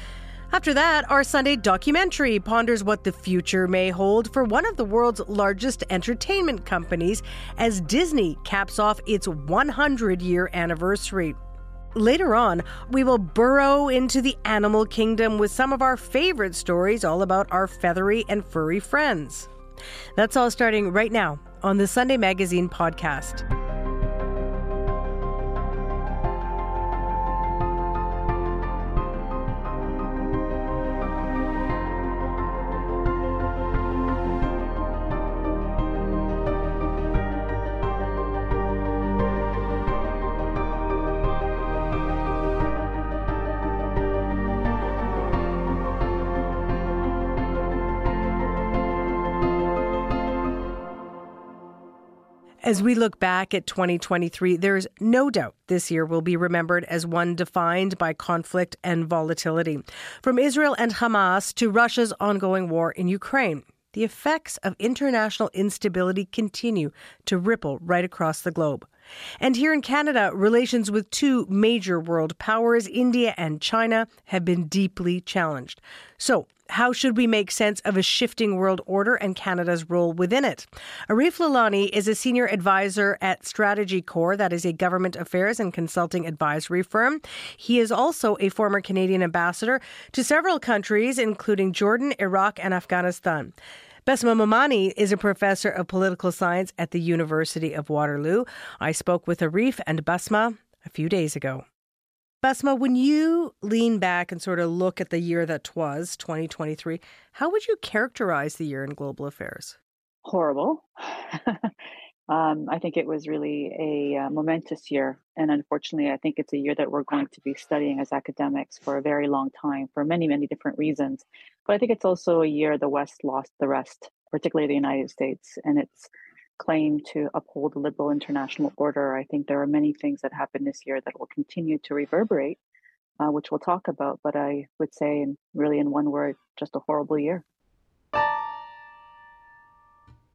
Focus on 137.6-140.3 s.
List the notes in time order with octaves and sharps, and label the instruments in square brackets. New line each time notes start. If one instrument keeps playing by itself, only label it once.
[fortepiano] D5 A5 A#5